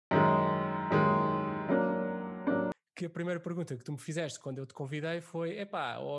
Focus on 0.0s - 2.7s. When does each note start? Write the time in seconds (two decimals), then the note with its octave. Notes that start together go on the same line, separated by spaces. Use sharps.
0.11 F#2 D#3 G#3
0.90 F#2 D#3 G#3
1.69 F#3 A#3 D4
2.47 F#3 A#3 D4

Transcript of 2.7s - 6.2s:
que a primeira pergunta que tu me fizeste quando eu te convidei foi: epá, ó